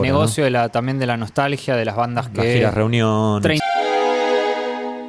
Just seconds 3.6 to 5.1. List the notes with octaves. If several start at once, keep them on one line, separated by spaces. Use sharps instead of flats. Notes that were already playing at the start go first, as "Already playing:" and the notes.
Already playing: F5 G5
B3 D#4 G#4